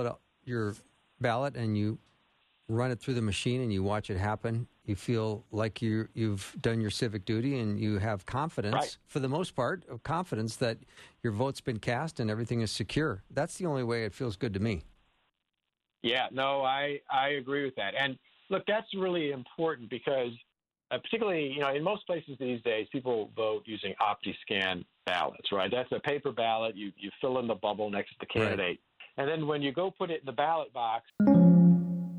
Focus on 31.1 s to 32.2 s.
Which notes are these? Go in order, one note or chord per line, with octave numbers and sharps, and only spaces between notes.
G#3
C#4
F3